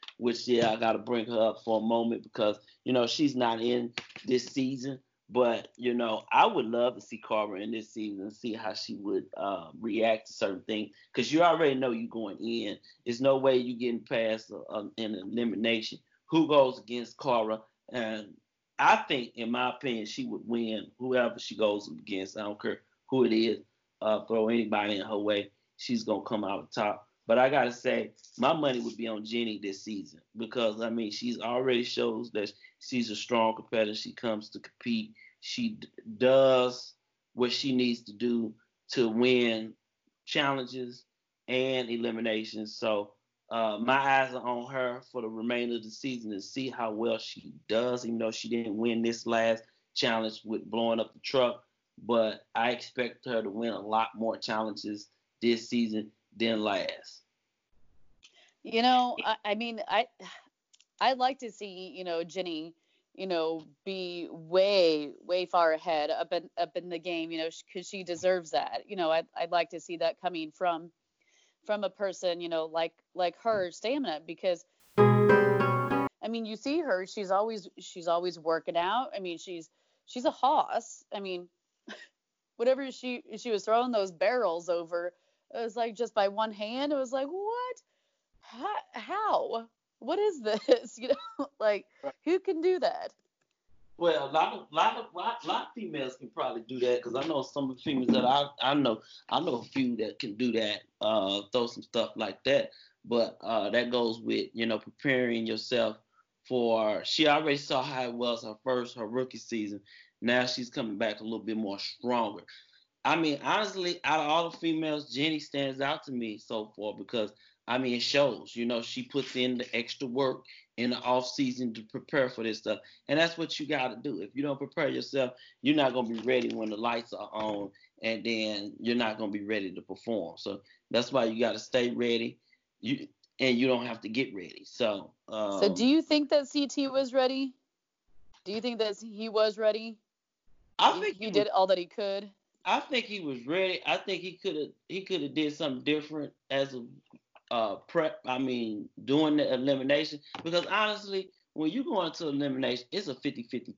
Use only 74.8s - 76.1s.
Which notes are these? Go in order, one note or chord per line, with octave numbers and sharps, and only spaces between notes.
B2 G#3 G#4
G3 B3 C4 C5
B2 C#4 C#5
G3 B3 C#4 C#5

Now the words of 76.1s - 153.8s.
I mean, you see her, she's always she's always working out. I mean, she's she's a hoss. I mean, whatever she she was throwing those barrels over, it was like just by one hand. It was like, what? How? how? What is this? You know, like who can do that? Well, a lot of lot of lot, lot of females can probably do that because I know some of the females that I I know I know a few that can do that, uh, throw some stuff like that. But uh, that goes with you know preparing yourself for. She already saw how it was her first her rookie season. Now she's coming back a little bit more stronger. I mean, honestly, out of all the females, Jenny stands out to me so far because I mean it shows. You know, she puts in the extra work in the off season to prepare for this stuff, and that's what you got to do. If you don't prepare yourself, you're not gonna be ready when the lights are on, and then you're not gonna be ready to perform. So that's why you got to stay ready. You and you don't have to get ready. So. Um, So do you think that CT was ready? Do you think that he was ready? I He, think he he did was- all that he could. I think he was ready. I think he could have he could have did something different as a uh, prep. I mean, doing the elimination because honestly, when you go into elimination, it's a 50-50